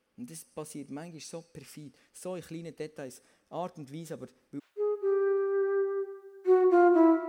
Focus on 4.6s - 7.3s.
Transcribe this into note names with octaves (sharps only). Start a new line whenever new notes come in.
G#4
G4
F#4
F4
E4